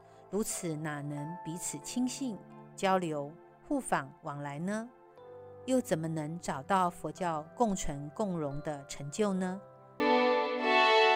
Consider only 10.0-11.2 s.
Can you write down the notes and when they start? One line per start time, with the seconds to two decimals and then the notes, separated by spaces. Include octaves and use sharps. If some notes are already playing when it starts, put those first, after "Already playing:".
Already playing: B3 D4 A4
10.62 F#4 A4 E5 A5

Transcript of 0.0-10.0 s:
如此哪能彼此亲信、交流、互访往来呢？又怎么能找到佛教共存共荣的成就呢？